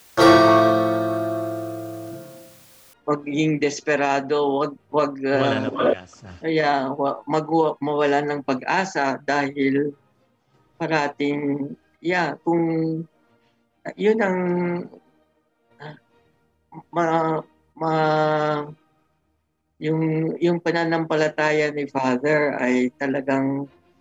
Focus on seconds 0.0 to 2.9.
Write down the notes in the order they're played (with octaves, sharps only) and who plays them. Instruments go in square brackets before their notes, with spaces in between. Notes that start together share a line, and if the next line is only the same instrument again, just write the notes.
[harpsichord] A2 F3 A3 G4 A#5 C#6